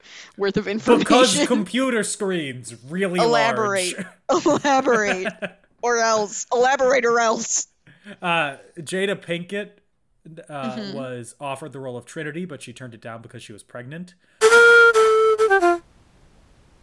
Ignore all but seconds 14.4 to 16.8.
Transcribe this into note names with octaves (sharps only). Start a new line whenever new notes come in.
A4
A#4
A4
A4
G4
F4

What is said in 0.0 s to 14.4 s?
worth of information. Because computer screens really elaborate, large. elaborate, or else elaborate or else. Uh, Jada Pinkett uh, Mm-hmm. was offered the role of Trinity, but she turned it down because she was pregnant.